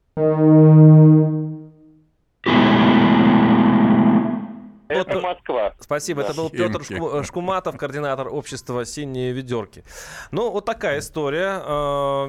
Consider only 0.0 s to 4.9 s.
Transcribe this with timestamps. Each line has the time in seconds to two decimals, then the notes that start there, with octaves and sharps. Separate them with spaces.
0.17 D#3
2.46 G#3 A3 B3 E4 G4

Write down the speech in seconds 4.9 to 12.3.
это был, Москва. Спасибо. Да. Это был Петр Шку, Шкуматов, координатор общества «Синие ведерки». Ну, вот такая история, э,